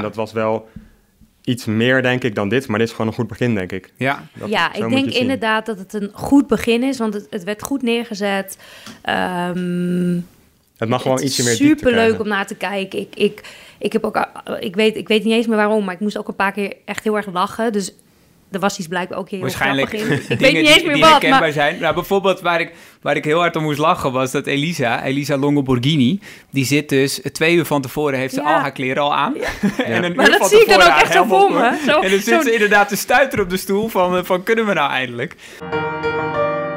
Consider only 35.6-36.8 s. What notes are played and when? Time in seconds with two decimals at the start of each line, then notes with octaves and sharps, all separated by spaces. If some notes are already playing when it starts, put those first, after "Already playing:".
Already playing: F2 D#3 A#4
35.72 D#3 A#4
36.03 A#4
36.19 D#3
36.34 D5